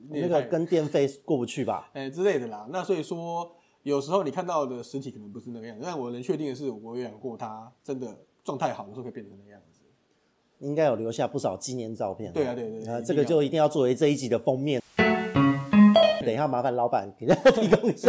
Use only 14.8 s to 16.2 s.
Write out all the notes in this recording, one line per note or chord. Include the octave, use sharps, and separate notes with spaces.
F#3 A3
C#3
G#3
E5
D#5